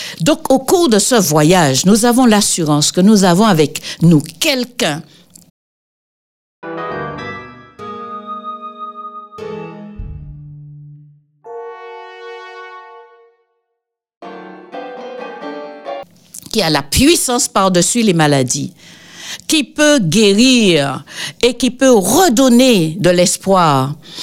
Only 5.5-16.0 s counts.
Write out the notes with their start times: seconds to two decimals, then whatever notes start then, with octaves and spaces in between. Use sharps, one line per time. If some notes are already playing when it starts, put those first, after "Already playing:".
6.63 E3 G3 B4
6.77 E4 F#4 G#4 B4 D#5
6.90 D2 G2 A#3 G6
7.18 B2 D6 E6 G#6 B6
7.79 G#3 A#3 D#6
9.38 E3 G#3 A4
9.99 D3
11.44 F#4 A#4 F5 A5
14.22 D#3 F#3 A3 F4
14.72 B3 D4 G4 C5 F5
14.97 A#3 B3 C5
15.18 A3 A#3 G4 G#5
15.41 A#3 C#4 D4 G4 A4
15.85 F4 C#5 F5 G5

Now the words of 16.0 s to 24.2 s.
qui a la puissance par-dessus les maladies, qui peut guérir et qui peut redonner de l'espoir.